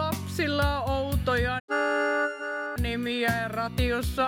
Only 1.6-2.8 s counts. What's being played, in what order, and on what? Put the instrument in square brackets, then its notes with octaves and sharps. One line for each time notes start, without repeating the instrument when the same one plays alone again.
[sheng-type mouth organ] D4 G#4 F6
D4 G#4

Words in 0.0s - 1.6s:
lapsilla on outoja